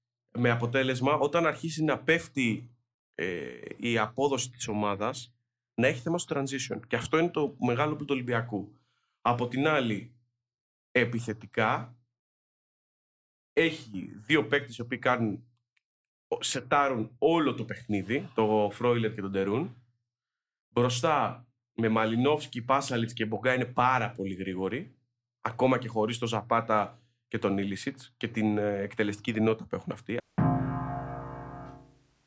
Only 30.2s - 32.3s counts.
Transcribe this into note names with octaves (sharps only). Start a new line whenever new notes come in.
A#1 D#2 C3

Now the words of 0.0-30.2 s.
Με αποτέλεσμα, όταν αρχίσει να πέφτει ε, η απόδοση της ομάδας, να έχει θέμα στο transition. Και αυτό είναι το μεγάλο του Ολυμπιακού. Από την άλλη, επιθετικά, έχει δύο παίκτες οι οποίοι κάνουν, σετάρουν όλο το παιχνίδι, το Φρόιλερ και τον Τερούν. Μπροστά με Μαλινόφσκι, Πάσαλιτς και Μπογκά είναι πάρα πολύ γρήγοροι. Ακόμα και χωρίς το Ζαπάτα και τον Ήλισιτς και την ε, εκτελεστική δυνότητα που έχουν αυτοί.